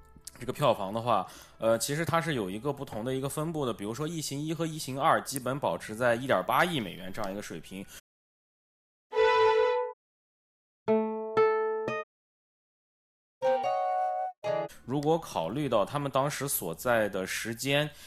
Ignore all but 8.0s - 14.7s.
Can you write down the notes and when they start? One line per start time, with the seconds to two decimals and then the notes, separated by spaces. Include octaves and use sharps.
9.13 A4 B4
10.88 A3
11.37 A4
11.88 D#5
13.42 B3 G4 A#4 C5
13.63 C#5 D#5 F#5
14.44 D3 E3 G#4 D#5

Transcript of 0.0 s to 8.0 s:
这个票房的话，呃，其实它是有一个不同的一个分布的。比如说，《异形一》和《异形二》基本保持在一点八亿美元这样一个水平。